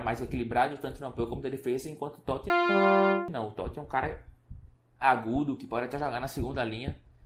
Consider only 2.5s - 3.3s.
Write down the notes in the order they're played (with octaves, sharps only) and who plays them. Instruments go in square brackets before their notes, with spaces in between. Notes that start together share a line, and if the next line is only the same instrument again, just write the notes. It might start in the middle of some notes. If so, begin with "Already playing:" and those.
Already playing: [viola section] F4
[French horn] G3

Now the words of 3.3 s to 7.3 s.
não. O Totti é um cara agudo, que pode até jogar na segunda linha,